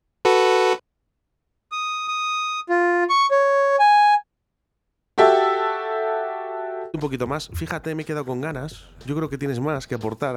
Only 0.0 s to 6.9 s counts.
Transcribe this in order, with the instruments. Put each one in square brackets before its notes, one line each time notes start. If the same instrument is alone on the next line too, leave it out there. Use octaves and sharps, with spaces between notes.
[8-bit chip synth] F#4 A4 B4
[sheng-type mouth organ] D#6
D#6
F4
C#6
C#5
G#5
[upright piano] F#4 G4 A4 E5